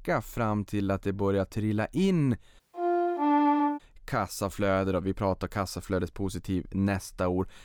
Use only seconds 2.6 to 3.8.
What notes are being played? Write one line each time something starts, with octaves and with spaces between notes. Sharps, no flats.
F4
D4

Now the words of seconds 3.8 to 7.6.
kassaflöde då, vi pratar kassaflödet positiv nästa år.